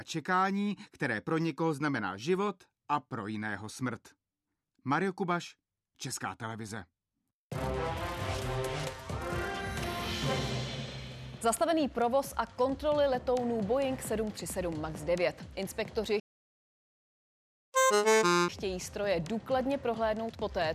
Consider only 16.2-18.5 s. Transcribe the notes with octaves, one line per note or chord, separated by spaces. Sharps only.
C5
G#3
A3 A4
F3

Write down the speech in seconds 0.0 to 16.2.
a čekání, které pro někoho znamená život a pro jiného smrt. Mario Kubaš, Česká televize. Zastavený provoz a kontroly letounů Boeing 737 MAX 9. Inspektoři